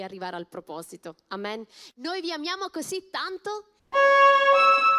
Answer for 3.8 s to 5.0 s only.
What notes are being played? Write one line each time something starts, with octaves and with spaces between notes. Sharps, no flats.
C#5
E6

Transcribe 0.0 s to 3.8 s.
arrivare al proposito. Amen. Noi vi amiamo così tanto